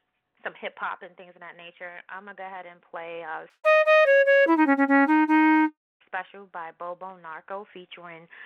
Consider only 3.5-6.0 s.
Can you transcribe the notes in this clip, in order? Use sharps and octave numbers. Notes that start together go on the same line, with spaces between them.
D#5
D#5
C#5
C#5
E4
D#4
C#4
C#4
C#4
D#4
D#4